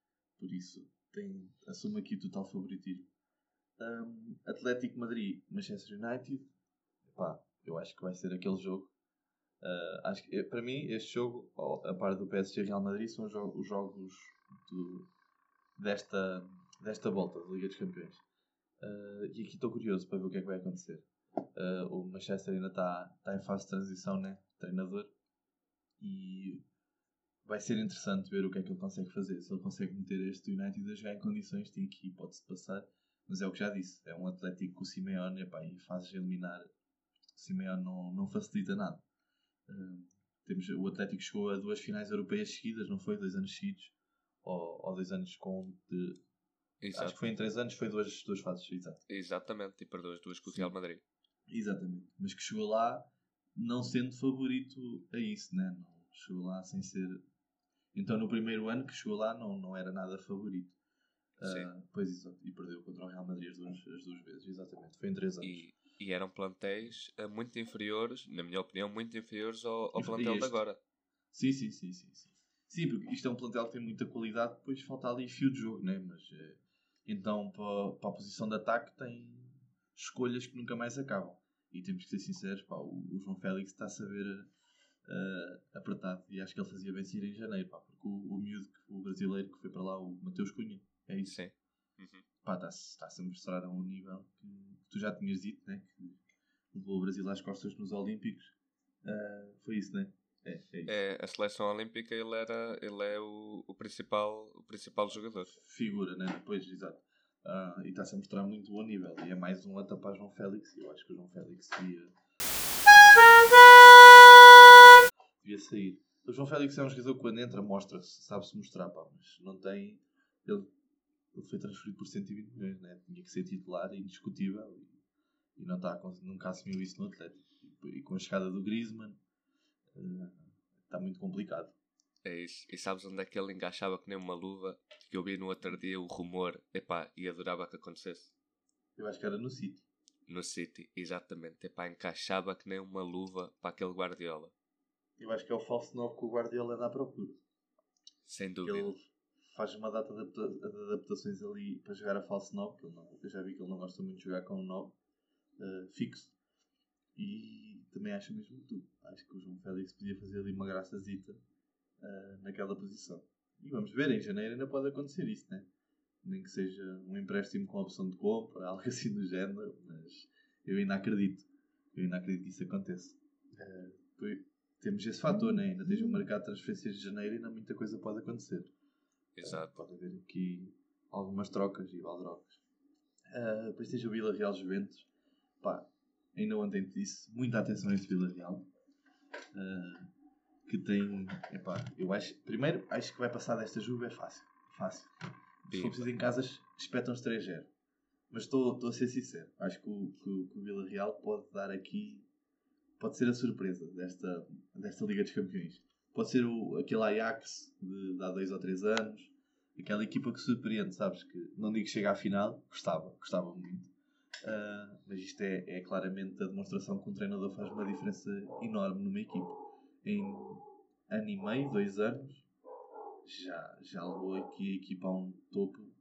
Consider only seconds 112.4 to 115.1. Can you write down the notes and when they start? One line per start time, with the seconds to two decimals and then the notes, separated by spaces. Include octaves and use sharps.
112.87 G#5
113.17 A#4
113.52 B4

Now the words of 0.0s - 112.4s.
Por isso, tem, assume aqui total favoritismo. Um, Atlético Madrid, Manchester United. Eu acho que vai ser aquele jogo. Uh, acho que, para mim, este jogo, a par do PSG Real Madrid, são os jogos do, desta, desta volta da Liga dos Campeões. Uh, e aqui estou curioso para ver o que é que vai acontecer. Uh, o Manchester ainda está tá em fase de transição, né? Treinador. E vai ser interessante ver o que é que ele consegue fazer. Se ele consegue meter este United a jogar em condições, tem aqui hipótese de passar. Mas é o que já disse, é um Atlético com o Simeone epá, e fazes eliminar. O Simeone não, não facilita nada. Uh, temos, o Atlético chegou a duas finais europeias seguidas, não foi? Dois anos seguidos. Ou, ou dois anos com. De, acho que foi em três anos, foi duas, duas fases. Exato. Exatamente, e perdeu as duas com o Real Madrid. Exatamente, mas que chegou lá não sendo favorito a isso, né? não chegou lá sem ser então no primeiro ano que chegou lá não, não era nada favorito. Uh, pois exato, e perdeu contra o Real Madrid as duas, as duas vezes, exatamente. Foi em três anos. E, e eram plantéis uh, muito inferiores, na minha opinião, muito inferiores ao, ao plantel de agora. Sim, sim, sim, sim, sim. Sim, porque isto é um plantel que tem muita qualidade, depois falta ali fio de jogo, né? Mas uh, então para, para a posição de ataque tem escolhas que nunca mais acabam. E temos que ser sinceros, pá, o, o João Félix está a saber uh, apertado. E acho que ele fazia bem sair em janeiro, pá, porque o, o miúdo, o brasileiro que foi para lá, o Mateus Cunha, é isso. Sim. Uhum. Pá, está-se está a mostrar a um nível que, que, tu já tinhas dito, né? Que levou o Brasil às costas nos Olímpicos. Uh, foi isso, né? É, é, é, a seleção olímpica ele, era, ele é o, o, principal, o principal jogador. Figura, né? Depois, exato. Uh, e está-se a mostrar muito bom nível. E é mais um a tapar João Félix. Eu acho que o João Félix devia,